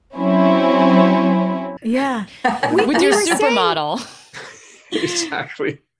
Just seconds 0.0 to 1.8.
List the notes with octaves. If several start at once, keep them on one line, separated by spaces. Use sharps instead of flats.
F#3 C4 C#4 E4